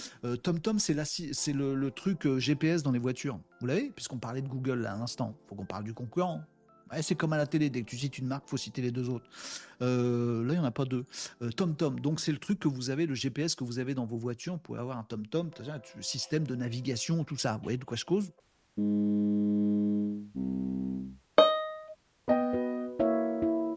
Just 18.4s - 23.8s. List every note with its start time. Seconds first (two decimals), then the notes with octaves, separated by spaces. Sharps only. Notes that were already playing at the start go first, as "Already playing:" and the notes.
18.78 G#2
20.35 C2
21.38 D#5
22.28 B3 D#5 G5
22.53 F#4 B4
22.99 A#3 E4 C#5 E5
23.42 E4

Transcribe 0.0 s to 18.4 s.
Euh, Tom Tom, c'est le, le, truc euh, GPS dans les voitures. Vous l'avez? Puisqu'on parlait de Google là, à l'instant. Faut qu'on parle du concurrent c'est comme à la télé, dès que tu cites une marque, faut citer les deux autres. Euh, là, il n'y en a pas deux. Euh, TomTom, donc c'est le truc que vous avez, le GPS que vous avez dans vos voitures. Vous pouvez avoir un TomTom, le système de navigation, tout ça. Vous voyez de quoi je cause?